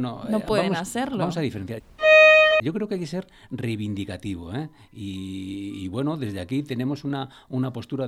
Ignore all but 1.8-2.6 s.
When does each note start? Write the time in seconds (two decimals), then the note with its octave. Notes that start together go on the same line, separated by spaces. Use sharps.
2.02 D#5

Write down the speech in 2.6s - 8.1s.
Yo creo que hay que ser reivindicativo. ¿eh? Y, bueno, desde aquí tenemos una, una postura